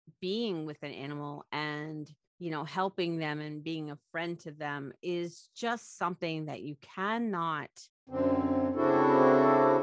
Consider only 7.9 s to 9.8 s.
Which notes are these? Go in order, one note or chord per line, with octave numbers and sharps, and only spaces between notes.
F#2 D3 C4
C#3 C4 D4 E4 F#4 A4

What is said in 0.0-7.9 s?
being with an animal and you know helping them and being a friend to them is just something that you cannot